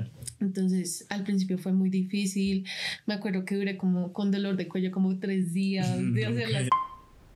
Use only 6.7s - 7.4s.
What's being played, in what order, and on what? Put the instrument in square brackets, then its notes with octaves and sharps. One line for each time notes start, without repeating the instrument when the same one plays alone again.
[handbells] C6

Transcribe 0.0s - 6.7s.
Entonces, al principio fue muy difícil. Me acuerdo que duré como con dolor de cuello como tres días de hacer las